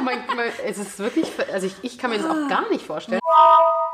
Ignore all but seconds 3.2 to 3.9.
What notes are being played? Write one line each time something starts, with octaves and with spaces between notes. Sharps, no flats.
E5 A#5 B5 D#6